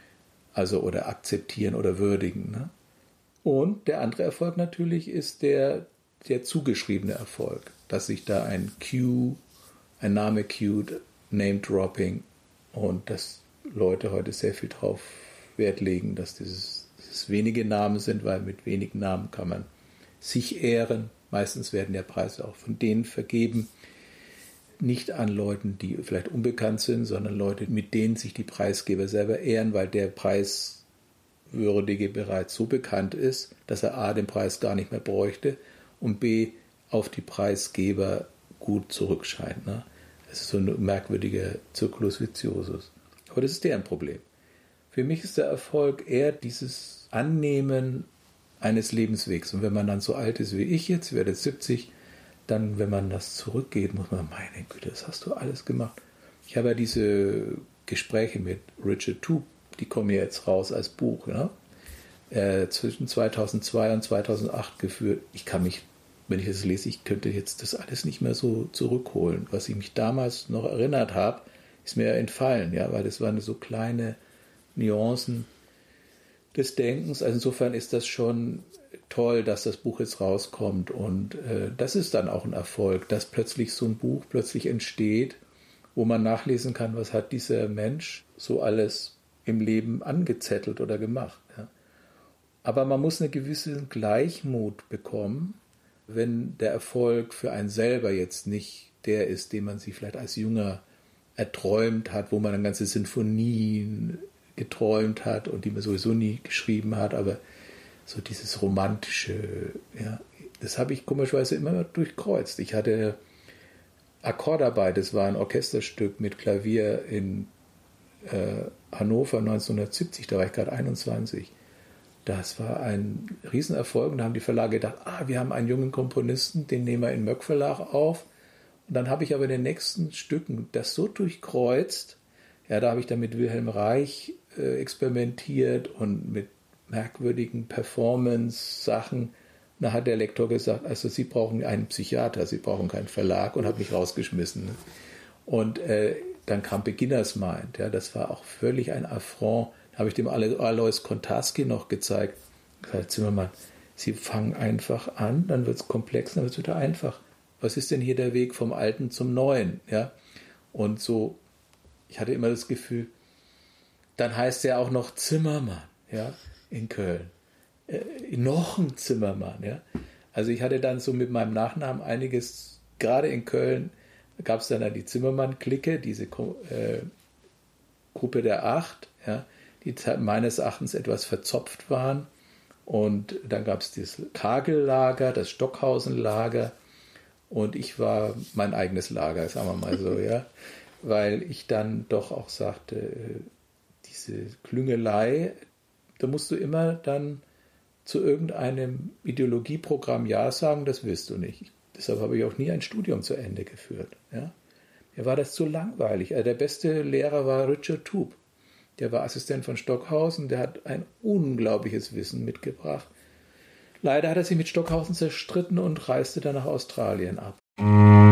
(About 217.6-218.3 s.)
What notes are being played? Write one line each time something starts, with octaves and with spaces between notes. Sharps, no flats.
G#2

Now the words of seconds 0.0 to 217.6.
Also oder akzeptieren oder würdigen. Ne? Und der andere Erfolg natürlich ist der, der zugeschriebene Erfolg, dass sich da ein Q, ein Name cued, Name Dropping und dass Leute heute sehr viel drauf Wert legen, dass dieses, dieses wenige Namen sind, weil mit wenigen Namen kann man sich ehren. Meistens werden ja Preise auch von denen vergeben, nicht an Leuten, die vielleicht unbekannt sind, sondern Leute, mit denen sich die Preisgeber selber ehren, weil der Preiswürdige bereits so bekannt ist, dass er A den Preis gar nicht mehr bräuchte und B auf die Preisgeber gut zurückscheint. Ne? Es ist so ein merkwürdiger Circulus viciosus. Aber das ist deren Problem. Für mich ist der Erfolg eher dieses Annehmen eines Lebenswegs. Und wenn man dann so alt ist wie ich jetzt, werde 70, dann, wenn man das zurückgeht, muss man, meine Güte, das hast du alles gemacht. Ich habe ja diese Gespräche mit Richard Toop, die kommen ja jetzt raus als Buch, ne? äh, zwischen 2002 und 2008 geführt. Ich kann mich, wenn ich das lese, ich könnte jetzt das alles nicht mehr so zurückholen. Was ich mich damals noch erinnert habe, ist mir entfallen, ja, weil das waren so kleine Nuancen des Denkens. Also insofern ist das schon toll, dass das Buch jetzt rauskommt und äh, das ist dann auch ein Erfolg, dass plötzlich so ein Buch plötzlich entsteht, wo man nachlesen kann, was hat dieser Mensch so alles im Leben angezettelt oder gemacht. Ja. Aber man muss eine gewisse Gleichmut bekommen, wenn der Erfolg für einen selber jetzt nicht der ist, den man sich vielleicht als Junger erträumt hat, wo man dann ganze Sinfonien geträumt hat und die man sowieso nie geschrieben hat, aber so dieses romantische, ja, das habe ich komischerweise immer durchkreuzt. Ich hatte Akkordarbeit, das war ein Orchesterstück mit Klavier in äh, Hannover 1970, da war ich gerade 21. Das war ein Riesenerfolg und da haben die Verlage gedacht, ah, wir haben einen jungen Komponisten, den nehmen wir in Möck Verlag auf. Und dann habe ich aber in den nächsten Stücken das so durchkreuzt, ja, da habe ich dann mit Wilhelm Reich äh, experimentiert und mit merkwürdigen Performance-Sachen. Da hat der Lektor gesagt, also Sie brauchen einen Psychiater, Sie brauchen keinen Verlag und hat mich rausgeschmissen. Ne? Und äh, dann kam Beginners Mind, ja, das war auch völlig ein Affront. Da habe ich dem Alois Kontaski noch gezeigt. Gesagt, Zimmermann, Sie fangen einfach an, dann wird es komplex, dann wird es wieder einfach. Was ist denn hier der Weg vom Alten zum Neuen? Ja? Und so, ich hatte immer das Gefühl, dann heißt er auch noch Zimmermann. Ja? in Köln. Äh, noch ein Zimmermann, ja. Also ich hatte dann so mit meinem Nachnamen einiges, gerade in Köln gab es dann, dann die Zimmermann-Clique, diese äh, Gruppe der Acht, ja, die meines Erachtens etwas verzopft waren. Und dann gab es das Kagellager, das Stockhausenlager und ich war mein eigenes Lager, sagen wir mal so, ja. Weil ich dann doch auch sagte, äh, diese Klüngelei, da musst du immer dann zu irgendeinem Ideologieprogramm Ja sagen, das willst du nicht. Deshalb habe ich auch nie ein Studium zu Ende geführt. Ja? Mir war das zu langweilig. Also der beste Lehrer war Richard Toop. Der war Assistent von Stockhausen, der hat ein unglaubliches Wissen mitgebracht. Leider hat er sich mit Stockhausen zerstritten und reiste dann nach Australien ab.